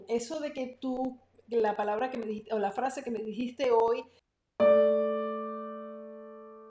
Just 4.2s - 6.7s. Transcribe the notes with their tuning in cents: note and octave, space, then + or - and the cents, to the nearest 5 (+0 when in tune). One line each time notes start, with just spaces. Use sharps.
A3 +0 D5 +0